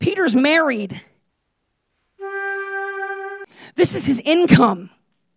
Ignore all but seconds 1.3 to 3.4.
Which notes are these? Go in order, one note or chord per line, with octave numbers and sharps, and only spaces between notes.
G4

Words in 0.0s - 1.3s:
Peter's married.